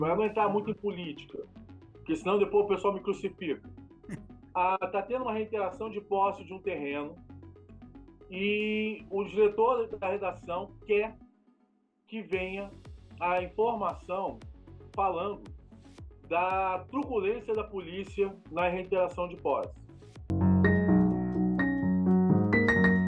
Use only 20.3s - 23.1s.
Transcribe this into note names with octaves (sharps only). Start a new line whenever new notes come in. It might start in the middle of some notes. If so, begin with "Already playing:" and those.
Already playing: F#1
F#2
G#3 A#6
B1
F#3
B1
C#4 A#6
F#2
F#3
G#2
A#3 B6
A#6
F#2
A#6